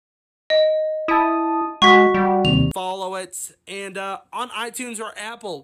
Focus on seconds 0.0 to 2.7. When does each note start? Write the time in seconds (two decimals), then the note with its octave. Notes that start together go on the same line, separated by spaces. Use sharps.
0.50 D#5
1.08 E4 A5 D#6
1.82 G#3 F#4 F#5 C#6 B6
2.14 G3
2.45 D#2 C3 F7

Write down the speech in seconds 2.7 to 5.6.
follow it, and uh, on iTunes or Apple,